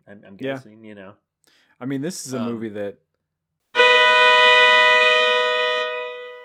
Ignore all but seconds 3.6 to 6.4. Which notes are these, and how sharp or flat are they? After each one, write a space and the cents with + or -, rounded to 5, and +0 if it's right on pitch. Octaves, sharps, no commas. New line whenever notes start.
B4 +0 D#5 +0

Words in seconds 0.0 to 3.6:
I'm, I'm Yeah. guessing, you know. I mean, this is a Um, movie that